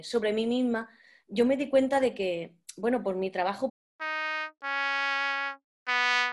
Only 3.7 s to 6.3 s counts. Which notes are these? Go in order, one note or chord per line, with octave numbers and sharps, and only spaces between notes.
D#4
C#4
B3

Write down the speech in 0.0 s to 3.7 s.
sobre mí misma, yo me di cuenta de que, bueno, por mi trabajo